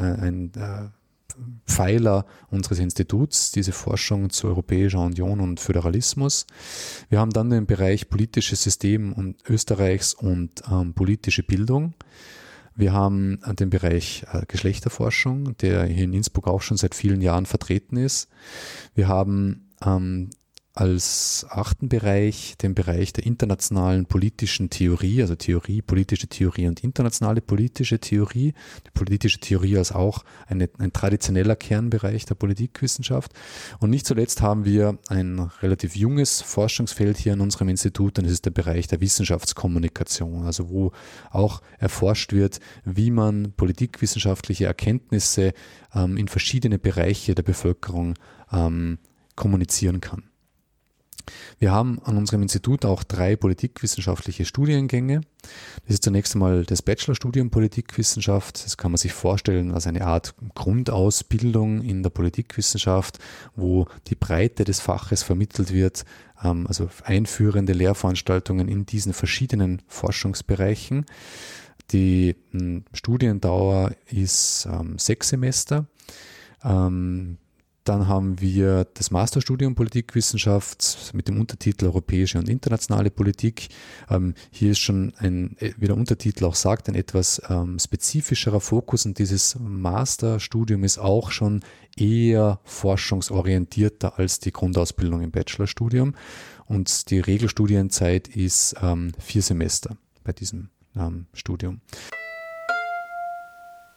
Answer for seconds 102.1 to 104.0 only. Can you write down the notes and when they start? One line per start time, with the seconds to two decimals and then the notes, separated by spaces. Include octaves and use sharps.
102.12 E5
102.69 F5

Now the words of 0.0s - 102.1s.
äh, ein äh, Pfeiler unseres Instituts, diese Forschung zu Europäischer Union und Föderalismus. Wir haben dann den Bereich politisches System und Österreichs und ähm, politische Bildung. Wir haben den Bereich äh, Geschlechterforschung, der hier in Innsbruck auch schon seit vielen Jahren vertreten ist. Wir haben ähm, als achten Bereich den Bereich der internationalen politischen Theorie, also Theorie, politische Theorie und internationale politische Theorie. Die politische Theorie als auch eine, ein traditioneller Kernbereich der Politikwissenschaft. Und nicht zuletzt haben wir ein relativ junges Forschungsfeld hier in unserem Institut und das ist der Bereich der Wissenschaftskommunikation, also wo auch erforscht wird, wie man politikwissenschaftliche Erkenntnisse ähm, in verschiedene Bereiche der Bevölkerung ähm, kommunizieren kann. Wir haben an unserem Institut auch drei politikwissenschaftliche Studiengänge. Das ist zunächst einmal das Bachelorstudium Politikwissenschaft. Das kann man sich vorstellen als eine Art Grundausbildung in der Politikwissenschaft, wo die Breite des Faches vermittelt wird, ähm, also einführende Lehrveranstaltungen in diesen verschiedenen Forschungsbereichen. Die Studiendauer ist ähm, sechs Semester. Ähm, dann haben wir das Masterstudium Politikwissenschaft mit dem Untertitel Europäische und internationale Politik. Ähm, hier ist schon ein, wie der Untertitel auch sagt, ein etwas ähm, spezifischerer Fokus und dieses Masterstudium ist auch schon eher forschungsorientierter als die Grundausbildung im Bachelorstudium. Und die Regelstudienzeit ist ähm, vier Semester bei diesem ähm, Studium.